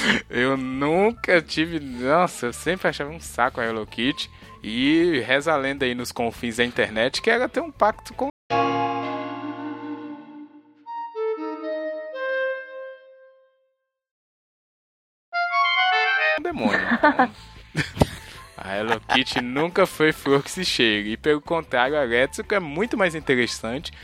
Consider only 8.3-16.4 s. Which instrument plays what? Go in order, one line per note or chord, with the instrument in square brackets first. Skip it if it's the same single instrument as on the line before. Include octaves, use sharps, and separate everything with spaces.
[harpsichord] A#2 C#4 [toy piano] F5 [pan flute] G#5
[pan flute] D4 [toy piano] D#5
[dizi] A#5
A4
D#4
D#5
C5
[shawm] F5
C#6
C6
F#5
A4
G5
D#5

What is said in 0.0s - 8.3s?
eu nunca tive. Nossa, eu sempre achava um saco a Hello Kitty. E reza a lenda aí nos confins da internet que ela tem um pacto com